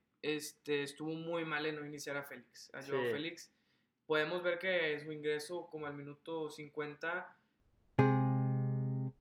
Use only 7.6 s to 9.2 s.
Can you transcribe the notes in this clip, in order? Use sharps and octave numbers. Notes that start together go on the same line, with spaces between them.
C3 G#3 G#4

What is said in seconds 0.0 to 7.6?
este, estuvo muy mal en no iniciar a Félix, a Joe Félix. Podemos ver que su ingreso como al minuto 50